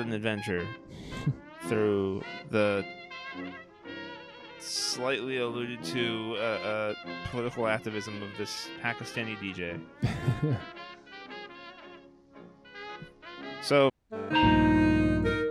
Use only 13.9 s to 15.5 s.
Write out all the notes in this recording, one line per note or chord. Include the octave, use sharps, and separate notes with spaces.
G2 A3
D2 D#4 C5 A#5
A#1 G2 A#2
D#4 A#4